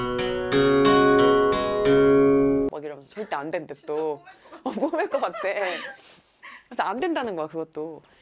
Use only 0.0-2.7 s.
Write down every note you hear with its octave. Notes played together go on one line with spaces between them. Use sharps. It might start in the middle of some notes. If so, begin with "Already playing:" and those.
Already playing: B2
F#3
C#3 G#4
G#3 F#4
B2
G#3
C#3